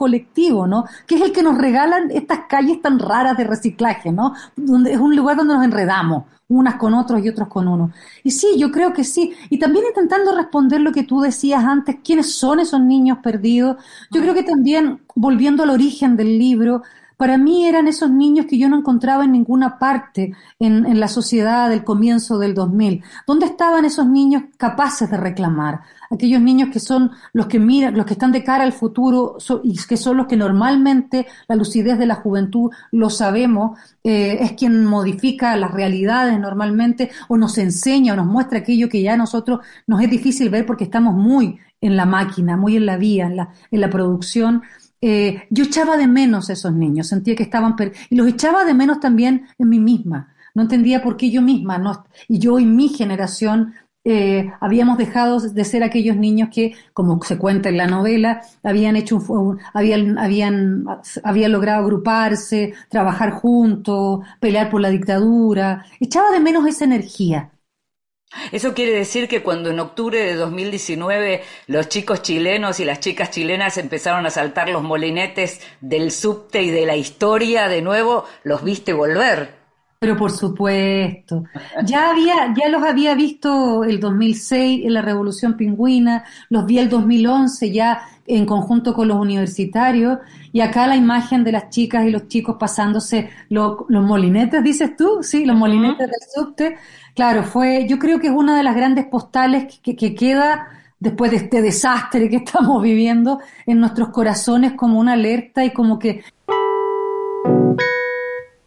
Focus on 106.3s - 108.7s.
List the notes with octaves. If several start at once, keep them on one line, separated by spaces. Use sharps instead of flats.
G4 A4 B5
B2 D3 E3 F#3 B3
B4 G#6 A#6 C#7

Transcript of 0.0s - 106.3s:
colectivo, ¿no? Que es el que nos regalan estas calles tan raras de reciclaje, ¿no? Donde es un lugar donde nos enredamos unas con otros y otros con uno. Y sí, yo creo que sí. Y también intentando responder lo que tú decías antes, quiénes son esos niños perdidos. Yo creo que también, volviendo al origen del libro, para mí eran esos niños que yo no encontraba en ninguna parte en, la sociedad del comienzo del 2000. ¿Dónde estaban esos niños capaces de reclamar? Aquellos niños que son los que miran, los que están de cara al futuro y que son los que normalmente la lucidez de la juventud, lo sabemos, eh, es quien modifica las realidades normalmente o nos enseña o nos muestra aquello que ya a nosotros nos es difícil ver porque estamos muy en la máquina, muy en la vía, en la, en la producción. Eh, yo echaba de menos a esos niños, sentía que estaban, y los echaba de menos también en mí misma. No entendía por qué yo misma, no, y yo y mi generación eh, habíamos dejado de ser aquellos niños que, como se cuenta en la novela, habían hecho un, habían, habían, habían logrado agruparse, trabajar juntos, pelear por la dictadura. Echaba de menos esa energía. Eso quiere decir que cuando en octubre de 2019 los chicos chilenos y las chicas chilenas empezaron a saltar los molinetes del subte y de la historia de nuevo, los viste volver. Pero por supuesto. Ya había, ya los había visto el 2006 en la Revolución Pingüina, los vi el 2011 ya en conjunto con los universitarios, y acá la imagen de las chicas y los chicos pasándose los molinetes, dices tú, sí, los molinetes del subte. Claro, fue, yo creo que es una de las grandes postales que, que queda después de este desastre que estamos viviendo en nuestros corazones como una alerta y como que,